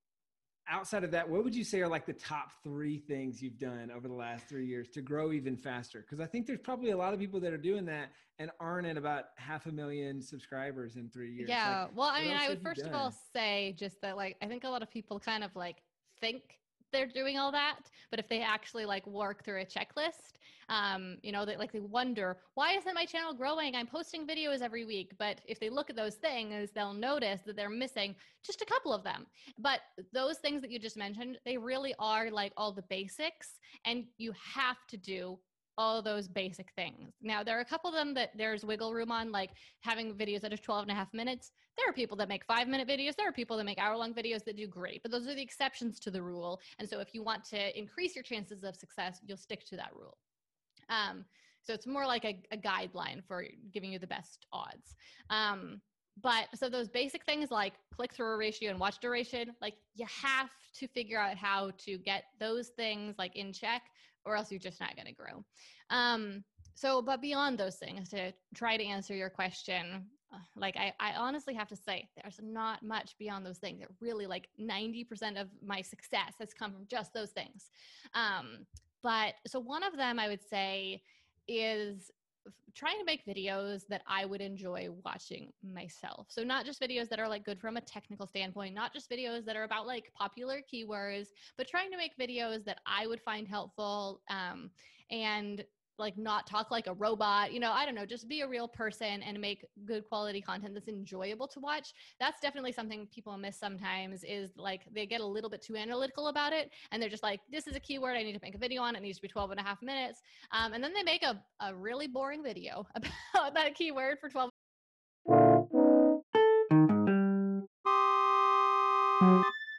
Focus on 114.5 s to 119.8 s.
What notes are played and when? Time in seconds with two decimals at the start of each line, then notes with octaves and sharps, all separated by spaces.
115.28 A#2 D3 E4 F4
115.73 B3 C#4 D#4
116.35 A4
116.71 D#3
116.89 G#2
117.07 G3
117.86 G4 C6 D#6
119.21 F#3
119.43 A6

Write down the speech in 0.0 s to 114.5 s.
Outside of that what would you say are like the top three things you've done over the last three years to grow even faster? Because i think there's probably a lot of people that are doing that and aren't at about half a million subscribers in three years. Yeah. Like, well i mean i would first of all say just that like i think a lot of people kind of like think they're doing all that but if they actually like work through a checklist um you know that like they wonder why isn't my channel growing? I'm posting videos every week. But if they look at those things they'll notice that they're missing just a couple of them. But those things that you just mentioned they really are like all the basics and you have to do all those basic things. Now, there are a couple of them that there's wiggle room on, like having videos that are 12 and a half minutes. There are people that make five minute videos. There are people that make hour long videos that do great, but those are the exceptions to the rule. And so, if you want to increase your chances of success, you'll stick to that rule. Um, so, it's more like a, a, guideline for giving you the best odds. Um, but so those basic things like click through ratio and watch duration like you have to figure out how to get those things like in check or else you're just not going to grow. Um so but beyond those things to try to answer your question uh, like I, I honestly have to say there's not much beyond those things. That really like 90% of my success has come from just those things. Um but so one of them i would say is trying to make videos that I would enjoy watching myself. So not just videos that are like good from a technical standpoint, not just videos that are about like popular keywords, but trying to make videos that I would find helpful um, and like not talk like a robot you know i don't know just be a real person and make good quality content that's enjoyable to watch. That's definitely something people miss sometimes is like they get a little bit too analytical about it and they're just like this is a keyword i need to make a video on. It needs to be 12 and a half minutes. Um, and then they make a, a really boring video about that keyword for 12